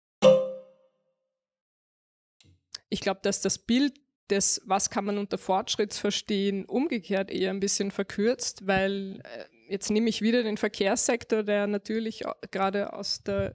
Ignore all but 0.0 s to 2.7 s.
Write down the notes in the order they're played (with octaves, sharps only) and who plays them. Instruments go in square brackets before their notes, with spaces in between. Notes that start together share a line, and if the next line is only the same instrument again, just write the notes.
[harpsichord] G3 D#4 C5 D5